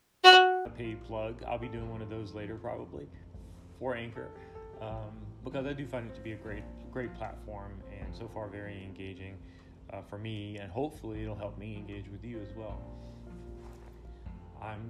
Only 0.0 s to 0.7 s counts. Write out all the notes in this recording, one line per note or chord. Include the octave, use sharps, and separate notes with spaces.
F#4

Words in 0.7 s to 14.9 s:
a paid plug. I'll be doing one of those later probably for Anchor um, because I do find it to be a great great platform and so far very engaging uh, for me and hopefully it'll help me engage with you as well. I'm